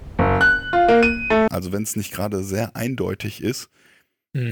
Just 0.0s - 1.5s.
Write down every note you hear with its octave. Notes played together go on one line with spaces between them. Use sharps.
F#1
F#6
F4
A#3
D#7
A3